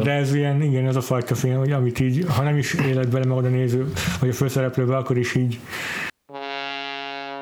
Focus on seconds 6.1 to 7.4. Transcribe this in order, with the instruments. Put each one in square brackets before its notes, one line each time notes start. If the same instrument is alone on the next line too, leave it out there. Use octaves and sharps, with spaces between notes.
[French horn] C#3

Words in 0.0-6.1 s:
De ez ilyen, igen, ez a fajta film, hogy amit így, ha nem is élet bele meg oda néző, vagy a főszereplőbe, akkor is így